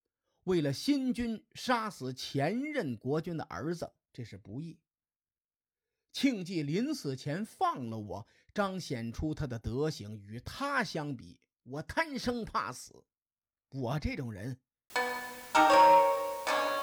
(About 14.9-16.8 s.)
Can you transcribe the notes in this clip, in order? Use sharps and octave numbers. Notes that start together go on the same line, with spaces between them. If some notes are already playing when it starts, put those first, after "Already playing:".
B3
D#4 G4 A4 A#4
A#4 C5 C#5
B2 D3 C#4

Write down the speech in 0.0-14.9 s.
为了新君杀死前任国君的儿子，这是不义。庆忌临死前放了我，彰显出他的德行。与他相比，我贪生怕死，我这种人